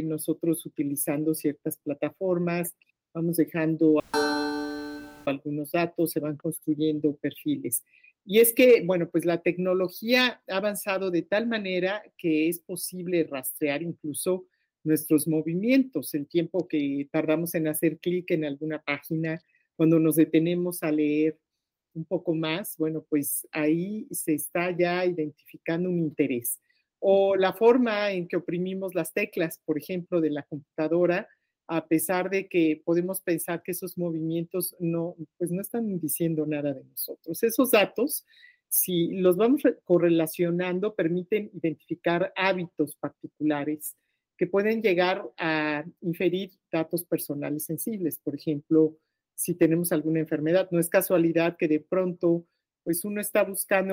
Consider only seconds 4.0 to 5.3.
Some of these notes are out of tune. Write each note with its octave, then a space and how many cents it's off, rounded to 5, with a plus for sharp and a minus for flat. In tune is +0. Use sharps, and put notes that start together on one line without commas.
D4 +0 A4 +0 G5 -35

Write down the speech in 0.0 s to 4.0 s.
nosotros utilizando ciertas plataformas, vamos dejando